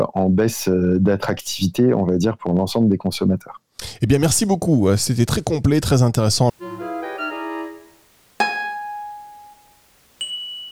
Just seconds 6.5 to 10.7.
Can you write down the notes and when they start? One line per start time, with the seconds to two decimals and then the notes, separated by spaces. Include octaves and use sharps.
6.61 A2 F#3 F4
6.79 E4 F4 G#4 B4 F5
7.02 G4 B4 C#5 D#5 G5 G#5
7.18 D#4 D5 E5 F6
7.30 E4 G#4 D5 G#5 A#5
8.40 G#5
10.21 F#7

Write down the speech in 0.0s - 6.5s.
en baisse d'attractivité, on va dire, pour l'ensemble des consommateurs. Eh bien, merci beaucoup. Euh, c'était très complet, très intéressant.